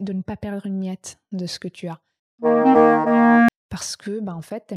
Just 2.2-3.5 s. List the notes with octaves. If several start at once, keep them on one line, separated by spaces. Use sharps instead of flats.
D#3 A#3
C4
D#3 A#3
D#3 A#3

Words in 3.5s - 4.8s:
Parce que bah, en fait ta